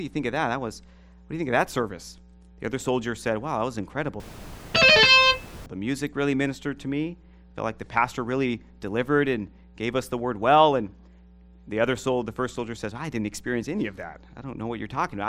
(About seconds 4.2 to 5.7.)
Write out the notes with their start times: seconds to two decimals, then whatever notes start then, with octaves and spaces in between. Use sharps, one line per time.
4.76 E5
4.83 C5
4.89 D#5
4.96 A4
5.03 C5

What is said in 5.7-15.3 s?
The music really ministered to me. Felt like the pastor really delivered and gave us the word well. And the other soul, the first soldier says, I didn't experience any of that. I don't know what you're talking about.